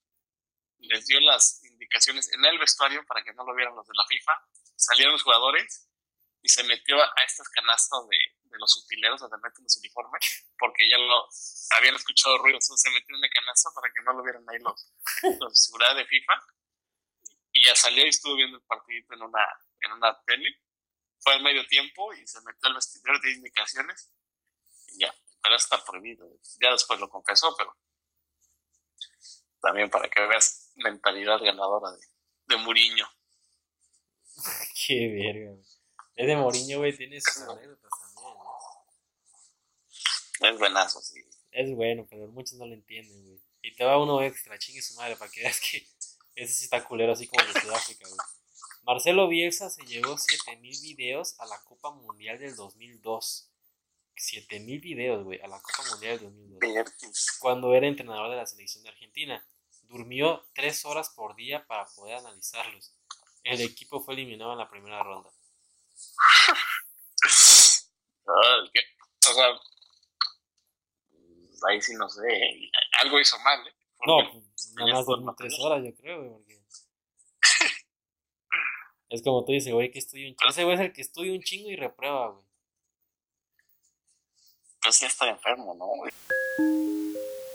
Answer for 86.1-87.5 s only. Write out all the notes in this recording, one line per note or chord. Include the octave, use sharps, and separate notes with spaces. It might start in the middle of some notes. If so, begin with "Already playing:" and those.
C5 G#6
D#4
G#4
C5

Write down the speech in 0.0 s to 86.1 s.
Les dio las indicaciones en el vestuario para que no lo vieran los de la FIFA. Salieron los jugadores y se metió a estas canastas de, de los utileros donde meten los uniformes porque ya lo habían escuchado ruidos. Entonces se metió en la canasta para que no lo vieran ahí los, los de seguridad de FIFA. Y ya salió y estuvo viendo el partidito en una, en una tele. Fue al medio tiempo y se metió al vestidor de indicaciones. Y ya, pero está prohibido. Ya después lo confesó, pero también para que veas mentalidad ganadora de, de Muriño. Qué verga. Es de Moriño, güey, tiene sus anécdotas también, ¿no? Es buenazo, sí. Es bueno, pero muchos no lo entienden, güey. Y te va uno extra, chingue su madre, para que veas que ese sí está culero, así como el de Sudáfrica, güey. Marcelo Bielsa se llevó 7000 videos a la Copa Mundial del 2002. 7000 videos, güey, a la Copa Mundial del 2002. Vertis. Cuando era entrenador de la selección de Argentina. Durmió 3 horas por día para poder analizarlos. El equipo fue eliminado en la primera ronda. ¿qué? O sea, ahí sí no sé. ¿eh? Algo hizo mal, ¿eh? No, Porque nada más dormí 3 material. horas, yo creo, güey, porque... Es como tú dices, güey, que estudia un chingo. Ese güey es el que estudia un chingo y reprueba, güey. Pues ya está enfermo, ¿no?